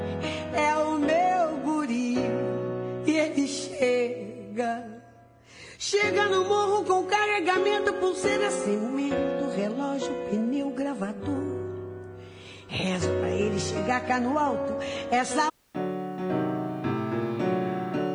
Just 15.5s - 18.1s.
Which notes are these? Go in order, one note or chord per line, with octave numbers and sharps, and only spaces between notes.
D3 F#3
F#3
C3 D#3
A2 C3
A#2
D3 F#3
D3 F#3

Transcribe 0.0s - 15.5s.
É o meu guri. E ele chega. Chega no morro com carregamento, pulseira, cimento, relógio, pneu, gravador. Rezo pra ele chegar cá no alto. Essa